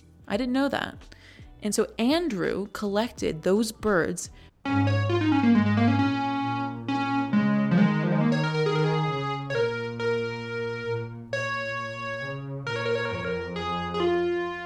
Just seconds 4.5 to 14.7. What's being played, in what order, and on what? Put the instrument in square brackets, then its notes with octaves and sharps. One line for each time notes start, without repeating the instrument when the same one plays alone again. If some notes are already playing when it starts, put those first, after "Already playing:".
[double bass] G#2 [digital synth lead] C#4
[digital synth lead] C#5
F4
D#4
C#4
A#3
[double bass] G#2 [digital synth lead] G#3
[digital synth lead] G#3
A#3
C#4
[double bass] A#2 [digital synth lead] C#4
[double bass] A#2
[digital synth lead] C#4
[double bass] C#3 [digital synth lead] G#3
[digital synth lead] F3
[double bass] D#3 [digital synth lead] G#3
[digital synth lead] F3
G#3
A#3
C#5
A#4
A#4
[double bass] D#3 [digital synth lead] G#4
[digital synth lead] A#4
G#4
[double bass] C#3
[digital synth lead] C#5
[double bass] A#2 [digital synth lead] A#4
[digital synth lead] A#4
[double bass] A#2
[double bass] A#2 [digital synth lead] C#5
[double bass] C#3
[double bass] A#2 [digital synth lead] A#4
[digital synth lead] C#5
A#4
C#5
A#4
[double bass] F2 [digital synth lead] C#5
[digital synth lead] A#4
G#4
G#4
F4